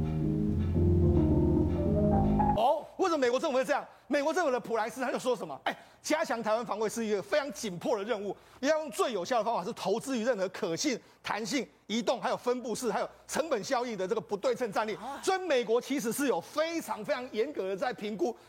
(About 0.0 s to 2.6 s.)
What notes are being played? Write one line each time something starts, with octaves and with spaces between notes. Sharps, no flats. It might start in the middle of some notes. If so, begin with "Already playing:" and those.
Already playing: D#2 G4
D#3 G#3
F1
F2 D#3 G3
D2 F4
D#4
C3 F3 D4
C4
F2 D#4
D5
D#3 G#3
D#5
G#1 G5
G#5